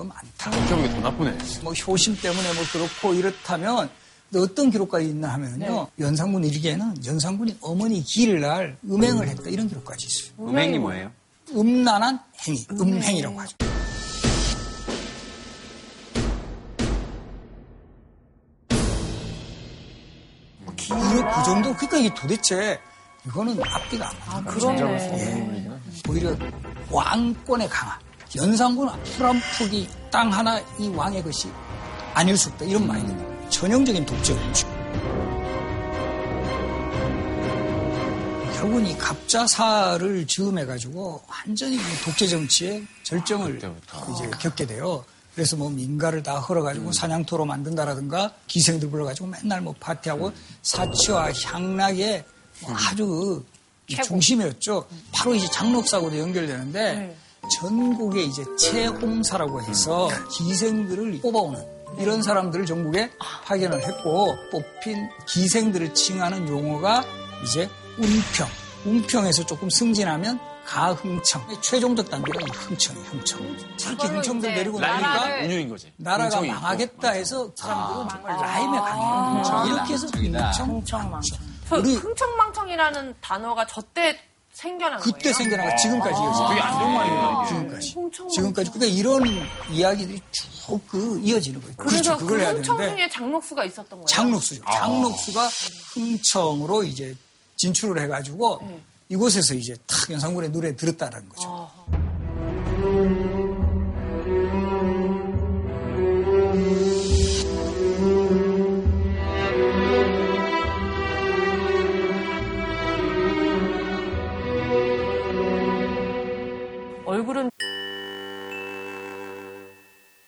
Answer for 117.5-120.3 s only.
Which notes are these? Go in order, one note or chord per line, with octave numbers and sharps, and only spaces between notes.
G2 A6 A#6 F#7
E7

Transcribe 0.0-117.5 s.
많다. 생각보다 더 나쁘네. 뭐 효심 때문에 뭐 그렇고 이렇다면 어떤 기록까지 있나 하면요. 연산군 일기에는 연산군이 어머니 기를 날 음행을 했다 이런 기록까지 있어요. 음행이 뭐예요? 음란한 행위, 음행이라고 하죠. 이거 그 정도, 그러니까 이게 도대체 이거는 앞뒤가 안 맞는 거죠. 예. 오히려 왕권의 강화. 연산군 풀한푸기 땅 하나 이 왕의 것이 아닐 수 없다. 이런 마인드. 전형적인 독재였죠. 결국은 이 갑자사를 즈음해가지고 완전히 이 독재 정치의 절정을 이제 겪게 돼요. 그래서 뭐 민가를 다 헐어가지고 사냥터로 만든다라든가 기생들 불러가지고 맨날 뭐 파티하고 사치와 향락의 뭐 아주 그 중심이었죠. 바로 이제 장록사고도 연결되는데 전국에 이제 채홍사라고 해서 기생들을 뽑아오는 이런 사람들을 전국에 파견을 했고 뽑힌 기생들을 칭하는 용어가 이제 운평, 웅평에서 조금 승진하면 가흥청. 최종적 단계가 이 흥청이에요, 흥청. 이렇게 흥청들 내리고 나니까 운유인 거지. 나라가 흥청이 있고. 망하겠다 해서 사람들은 정말 라임에 아. 강해요. 이렇게 해서 흥청이다. 흥청, 망청. 그 우리 흥청망청이라는 단어가 저때 생겨난 그때 거예요. 생겨난 거 지금까지 되게 이어져요. 안 좋은 말이구나. 지금까지. 흥청망청. 지금까지. 그러니까 이런 이야기들이 쭉그 이어지는 거예요. 그래서 그렇죠. 그걸 그 흥청. 중에 장록수가 있었던 거예요. 장록수죠. 장록수가 흥청으로 이제 진출을 해가지고 이곳에서 이제 탁 연산군의 노래 들었다라는 거죠. 얼굴은